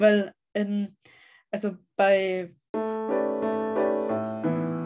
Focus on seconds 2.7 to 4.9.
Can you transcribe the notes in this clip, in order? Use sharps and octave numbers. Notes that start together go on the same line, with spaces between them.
A3
C#4 G4 B4 D5
A3
C#4 G4 B4 D5
A2
E3 B3 E4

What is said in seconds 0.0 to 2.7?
Weil in, also bei